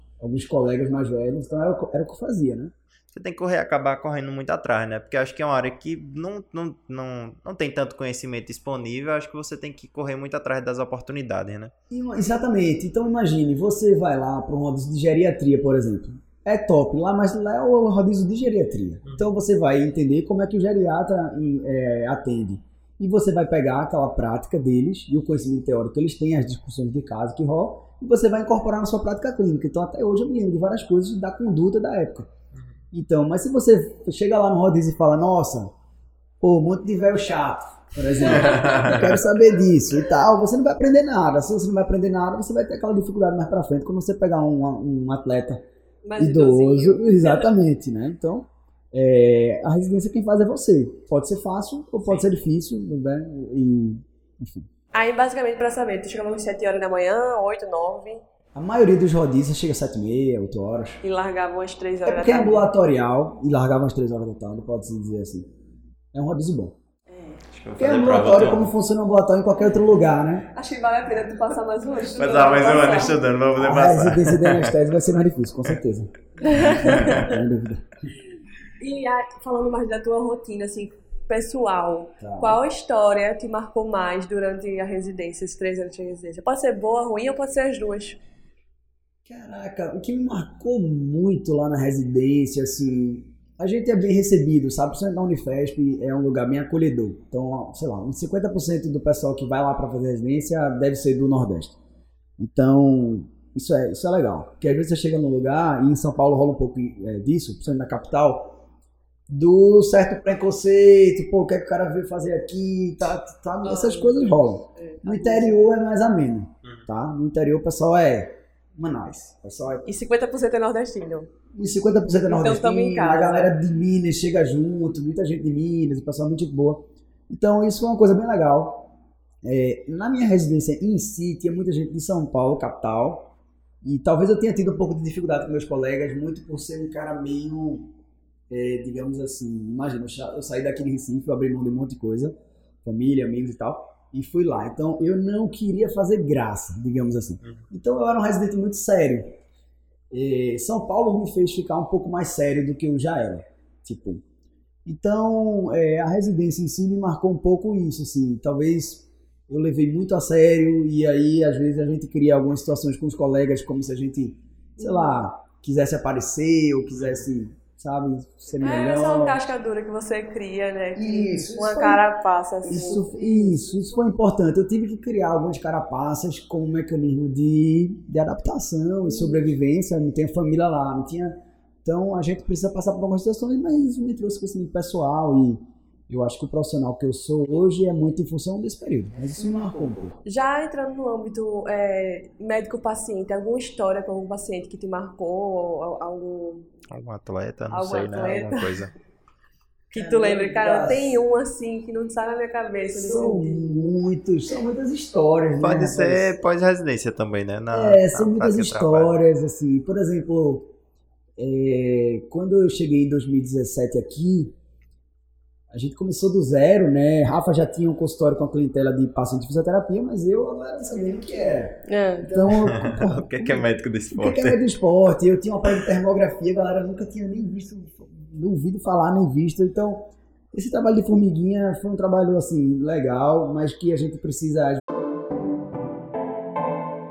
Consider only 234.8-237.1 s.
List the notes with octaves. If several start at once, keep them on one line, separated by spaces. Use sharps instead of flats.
E3 B3 D4 A4 C5
E2 D3 G3 B3 D4
C3 E3 B3 D4
F3 A3 C4 E4 A4
E3 B3 D4 A4 C5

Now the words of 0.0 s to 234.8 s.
alguns colegas mais velhos. Então, era, o- era o que eu fazia, né? Você tem que correr, acabar correndo muito atrás, né? Porque acho que é uma área que não, não, não, não tem tanto conhecimento disponível. Acho que você tem que correr muito atrás das oportunidades, né? Exatamente. Então imagine, você vai lá para um rodízio de geriatria, por exemplo. É top lá, mas lá é o rodízio de geriatria. Então você vai entender como é que o geriatra é, atende. E você vai pegar aquela prática deles e o conhecimento teórico que eles têm, as discussões de caso que rolam, e você vai incorporar na sua prática clínica. Então até hoje eu me lembro de várias coisas da conduta da época. Então, mas se você chega lá no rodízio e fala, nossa, pô, um monte de velho chato, por exemplo, eu quero saber disso e tal, você não vai aprender nada. Se você não vai aprender nada, você vai ter aquela dificuldade mais pra frente quando você pegar um, um atleta idoso. idosinho. Exatamente, né? Então, é, a residência quem faz é você. Pode ser fácil ou pode ser difícil, né? E, enfim. Aí, basicamente, pra saber, tu chegava às 7 horas da manhã, 8, 9, A maioria dos rodízios chega às 7h30, 8 horas. e largava às 3 É horas é da tarde. ambulatorial e largava às 3 horas da tarde, pode-se dizer assim. É um rodízio bom. Acho que eu vou Porque é fazer ambulatório como funciona o ambulatório em qualquer outro lugar, né? Acho que vale a pena tu passar mais um ano. estudando Passar mais um ano estudando pra poder A passar. residência de anestésia vai ser mais difícil, com certeza. Sem dúvida. E falando mais da tua rotina, assim, pessoal, Tá. qual história te marcou mais durante a residência, esses três anos de residência? Pode ser boa, ruim ou pode ser as duas? Caraca, o que me marcou muito lá na residência, assim, a gente é bem recebido, sabe? Principalmente na Unifesp é um lugar bem acolhedor. Então, sei lá, uns 50% do pessoal que vai lá para fazer residência deve ser do Nordeste. Então, isso é, isso é legal. Porque às vezes você chega num lugar, e em São Paulo rola um pouco é, disso, principalmente na capital, do certo preconceito, pô, o que é que o cara veio fazer aqui, tá, tá, essas coisas rolam. No interior é mais ameno, tá? No interior o pessoal é Manaus. Pessoal é E 50% é nordestino. uns 50% é Então, nordestino, em a casa. galera de Minas chega junto, muita gente de Minas, o pessoal é muito boa. Então isso foi uma coisa bem legal. É, na minha residência em si, tinha muita gente de São Paulo, capital, e talvez eu tenha tido um pouco de dificuldade com meus colegas, muito por ser um cara meio, é, digamos assim, imagina, eu sa- eu saí daqui de Recife, eu abri mão de um monte de coisa, família, amigos e tal, e fui lá. Então eu não queria fazer graça, digamos assim. Então eu era um residente muito sério. E São Paulo me fez ficar um pouco mais sério do que eu já era. Tipo, então é, a residência em si me marcou um pouco isso, assim. Talvez eu levei muito a sério e aí às vezes a gente cria algumas situações com os colegas como se a gente, sei lá, quisesse aparecer ou quisesse, sabe, ser É melhor. essa casca dura que você cria, né? Que Isso, uma isso foi- cara passa assim. Isso, isso, isso foi importante. Eu tive que criar algumas carapaças como um mecanismo de, de adaptação e sobrevivência. Não tinha família lá, não tinha. Então a gente precisa passar por algumas situações, mas isso me trouxe crescimento pessoal e eu acho que o profissional que eu sou hoje é muito em função desse período. Mas isso me marcou um pouco. Já entrando no âmbito é, médico-paciente, alguma história com algum paciente que te marcou, ou, ou algum Algum atleta, não Algum sei, né? atleta. Alguma coisa. que tu lembre? Cara, Nossa. tem um assim que não sai na minha cabeça. São muitos, são muitas histórias. né, Pode rapaz? ser pós-residência também, né? Na, É, na são muitas de trabalho. histórias, assim. Por exemplo, é, quando eu cheguei em 2017 aqui, a gente começou do zero, né? Rafa já tinha um consultório com a clientela de paciente de fisioterapia, mas eu agora não sabia o que era. É. Então, porra, O que é, que é médico do o que esporte? que é do esporte? Eu tinha uma parte de termografia, a galera nunca tinha nem visto, não ouvido falar, nem visto. Então, esse trabalho de formiguinha foi um trabalho, assim, legal, mas que a gente precisa, às